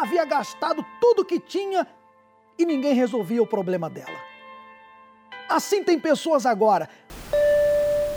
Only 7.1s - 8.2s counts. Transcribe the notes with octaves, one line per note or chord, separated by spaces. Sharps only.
D5